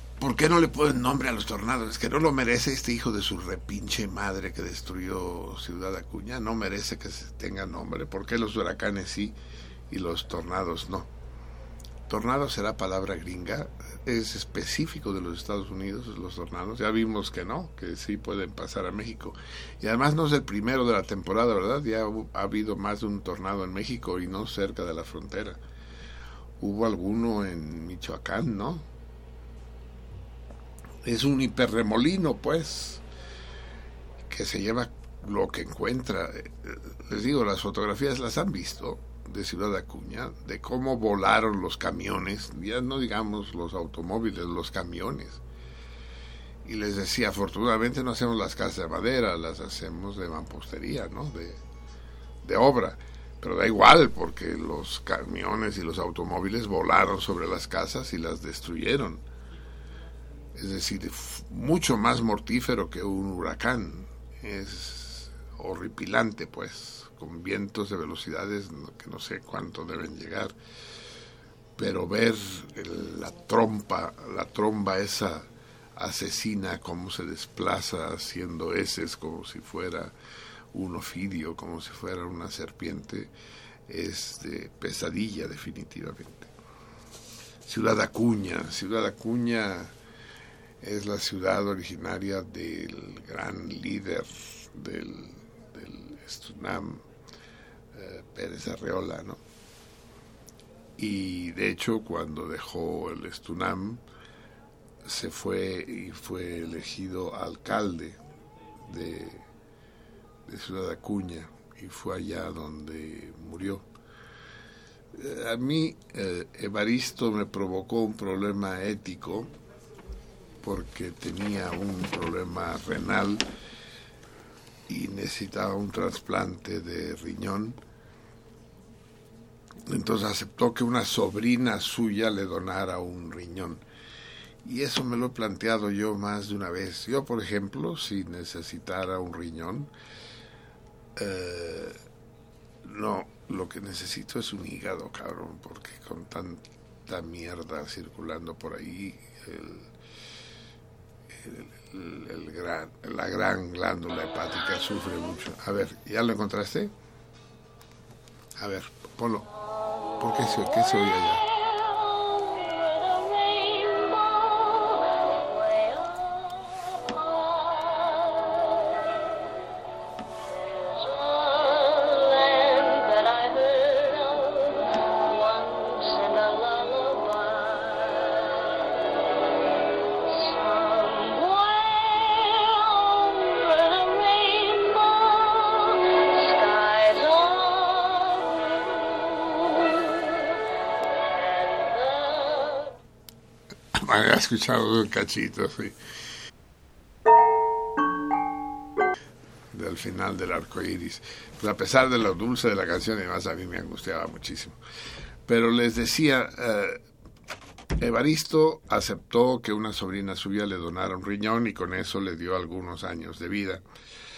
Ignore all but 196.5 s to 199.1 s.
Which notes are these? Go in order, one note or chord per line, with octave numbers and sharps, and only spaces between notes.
A4 E5 F5 A#5
F5 G5
D4 C#5 C#6
G5 G#5
F#4 G#4 C#5 F#5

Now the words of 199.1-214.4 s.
del final del arco iris. Pues a pesar de lo dulce de la canción, además a mí me angustiaba muchísimo. Pero les decía, eh, Evaristo aceptó que una sobrina suya le donara un riñón y con eso le dio algunos años de vida